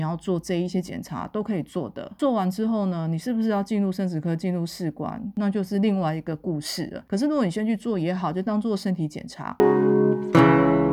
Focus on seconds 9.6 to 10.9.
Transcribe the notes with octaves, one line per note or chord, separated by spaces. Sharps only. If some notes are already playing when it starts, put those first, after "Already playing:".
Already playing: C#3 G#3 D#4 F#4
C#2 C#3 E3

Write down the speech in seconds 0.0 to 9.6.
你要做这一些检查都可以做的，做完之后呢，你是不是要进入生殖科进入试管，那就是另外一个故事了。可是如果你先去做也好，就当做身体检查。